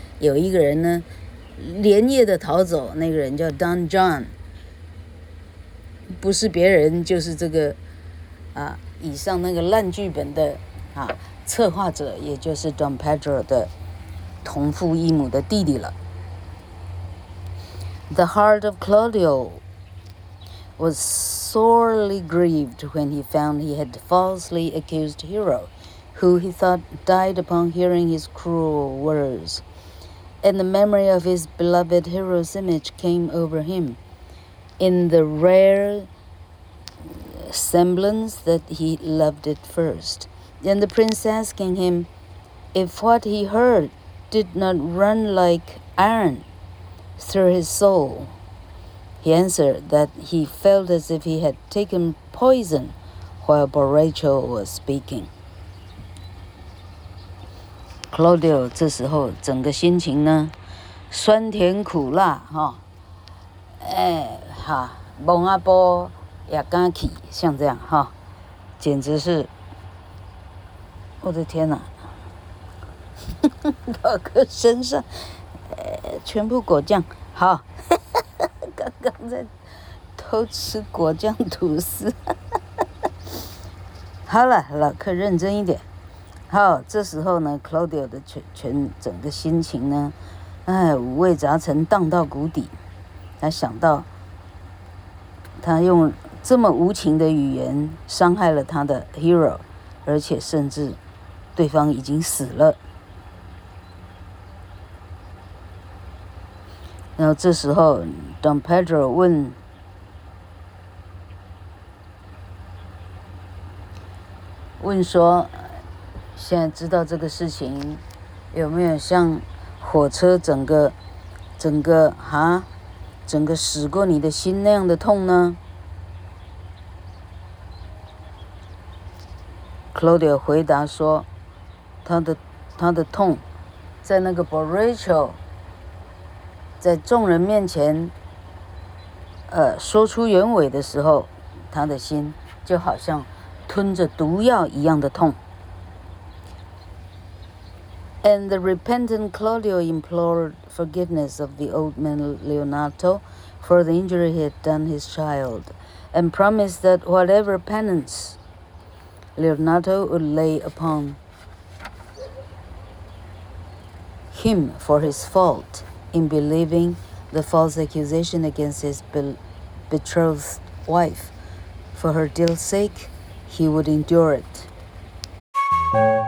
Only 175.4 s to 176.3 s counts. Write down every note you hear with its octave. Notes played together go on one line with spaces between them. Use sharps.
C#6
E2 C#6
A2 C#5 G5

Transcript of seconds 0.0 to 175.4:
有一个人呢 连夜的逃走，那个人叫 Don John，不是别人，就是这个啊。以上那个烂剧本的啊 策划者，也就是 Don Pedro 的 同父异母的弟弟了。The heart of Claudio was sorely grieved when he found he had falsely accused Hero, who he thought died upon hearing his cruel words. And the memory of his beloved Hero's image came over him in the rare semblance that he loved it first. Then the prince asking him if what he heard did not run like iron through his soul, he answered that he felt as if he had taken poison while Borachio was speaking. Claudio 这时候整个心情呢，酸甜苦辣哈，哎哈，蒙阿波。也刚起，像这样哈，简直是，我的天哪！老哥身上，呃，全部果酱。好，刚刚在偷吃果酱吐司。哈哈哈好了，老客认真一点。好，这时候呢，Claudio 的全全整个心情呢，哎，五味杂陈，荡到谷底。他想到，他用 这么无情的语言伤害了他的 hero，而且甚至对方已经死了。然后这时候，Don Pedro 问。问说：“现在知道这个事情，有没有像火车整个、整个哈，整个驶过你的心那样的痛呢？”Claudio 回答说：“他的他的痛，在那个 Borracho 在众人面前，呃，说出原委的时候，他的心就好像……”吞着毒药一样的痛。And the repentant Claudio implored forgiveness of the old man Leonato for the injury he had done his child, and promised that whatever penance Leonato would lay upon him for his fault in believing the false accusation against his betrothed wife, for her dear sake, He would endure it。